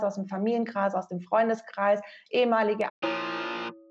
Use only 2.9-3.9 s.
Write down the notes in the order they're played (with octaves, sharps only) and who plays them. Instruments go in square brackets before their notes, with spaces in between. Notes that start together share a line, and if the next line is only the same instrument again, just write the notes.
[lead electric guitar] A#2 F3 [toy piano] E4 C#5 D#6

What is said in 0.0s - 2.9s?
aus dem Familienkreis, aus dem Freundeskreis, ehemalige